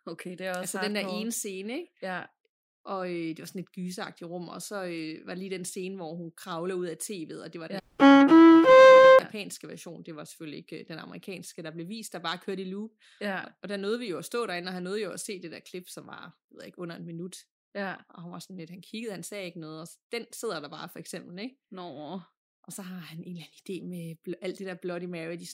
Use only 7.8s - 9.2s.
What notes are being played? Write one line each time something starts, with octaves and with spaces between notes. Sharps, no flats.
C#4
E4
C5